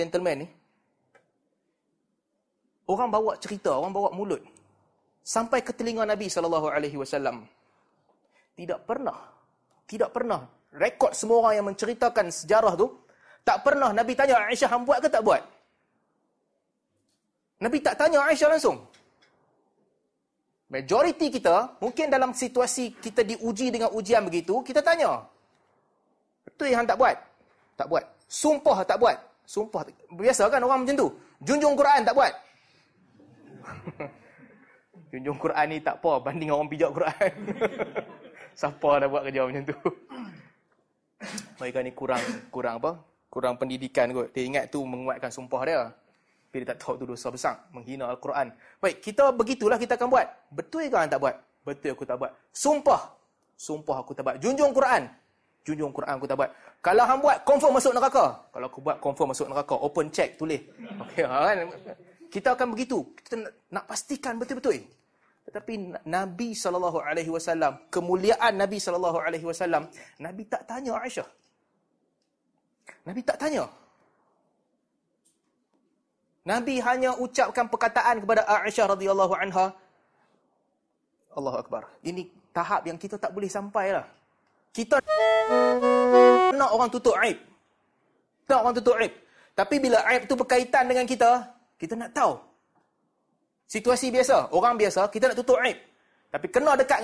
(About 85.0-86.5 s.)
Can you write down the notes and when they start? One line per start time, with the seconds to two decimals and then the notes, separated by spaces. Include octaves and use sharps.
85.08 D#5
85.18 A4 E5
85.50 B3 D#5
85.81 B3 C#5
86.13 F#4 B4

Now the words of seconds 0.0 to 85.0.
gentleman ni. Orang bawa cerita, orang bawa mulut. Sampai ke telinga Nabi SAW. Tidak pernah. Tidak pernah rekod semua orang yang menceritakan sejarah tu, tak pernah Nabi tanya Aisyah hang buat ke tak buat? Nabi tak tanya Aisyah langsung. Majoriti kita, mungkin dalam situasi kita diuji dengan ujian begitu, kita tanya. Betul yang tak buat? Tak buat. Sumpah tak buat? Sumpah. Biasa kan orang macam tu. Junjung Quran tak buat? Junjung Quran ni tak apa banding orang pijak Quran. Siapa dah buat kerja macam tu? mereka ni kurang kurang apa? Kurang pendidikan kot. Dia ingat tu menguatkan sumpah dia. Tapi dia tak tahu tu dosa besar. Menghina Al-Quran. Baik, kita begitulah kita akan buat. Betul ke tak buat? Betul aku tak buat. Sumpah. Sumpah aku tak buat. Junjung Quran. Junjung Quran aku tak buat. Kalau hang buat, confirm masuk neraka. Kalau aku buat, confirm masuk neraka. Open check, tulis. Okay, ha, kan? Kita akan begitu. Kita nak, nak pastikan betul-betul. Tetapi Nabi SAW, kemuliaan Nabi SAW, Nabi tak tanya Aisyah. Nabi tak tanya. Nabi hanya ucapkan perkataan kepada Aisyah radhiyallahu anha. Allahu Akbar. Ini tahap yang kita tak boleh sampai lah. Kita